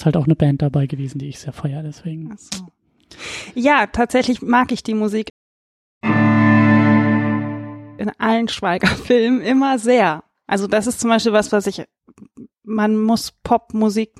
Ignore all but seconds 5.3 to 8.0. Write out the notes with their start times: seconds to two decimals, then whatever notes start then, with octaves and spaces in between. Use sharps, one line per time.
6.03 A2 D3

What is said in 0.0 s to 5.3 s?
halt auch eine Band dabei gewesen, die ich sehr feiere, deswegen. Ach so. Ja, tatsächlich mag ich die Musik